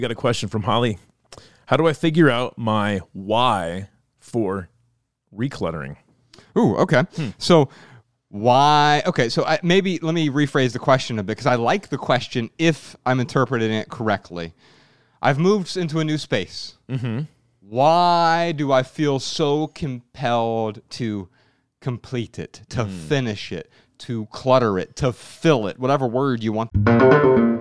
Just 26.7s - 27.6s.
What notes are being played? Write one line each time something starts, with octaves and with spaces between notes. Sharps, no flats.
G#2
A#2
C3
D3
C3
A#2